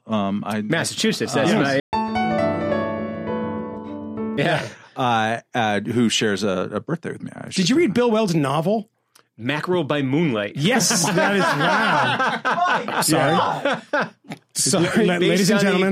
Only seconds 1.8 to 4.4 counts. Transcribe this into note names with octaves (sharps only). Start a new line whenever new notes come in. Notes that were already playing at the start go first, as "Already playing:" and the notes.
A3 A5
A3
F#5
E3
D5
G2 E5
E3
D5
A3 C#5
A3
A3
E3
A3 B4
G2
G2
A3
D4
A3
A3 A4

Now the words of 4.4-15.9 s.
Yeah. uh, uh, who shares a, a birthday with me. I Did you say. read Bill Weld's novel? Mackerel by moonlight. Yes, that is wow. Sorry, Sorry, based ladies and on gentlemen.